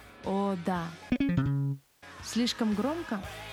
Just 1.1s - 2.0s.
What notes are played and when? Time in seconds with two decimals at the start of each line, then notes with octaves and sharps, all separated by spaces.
1.12 B3
1.20 C#4
1.29 F3
1.37 C3
1.45 C#3